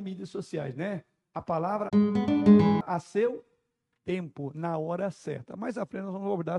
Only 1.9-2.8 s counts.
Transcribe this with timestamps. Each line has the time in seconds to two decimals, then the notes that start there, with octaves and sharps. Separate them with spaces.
1.93 G#3
2.15 B3
2.28 D4
2.46 G#3
2.59 E3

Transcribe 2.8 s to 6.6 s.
a seu tempo, na hora certa. Mais à frente nós vamos abordar